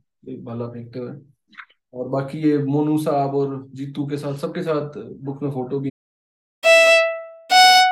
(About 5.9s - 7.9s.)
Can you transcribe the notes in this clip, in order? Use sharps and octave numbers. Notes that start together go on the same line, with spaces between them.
E5
F#5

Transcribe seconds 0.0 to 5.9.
एक भाला फेंकते हुए। और बाकी ये मोनू साहब और जीतू के साथ सबके साथ बुक में फ़ोटो भी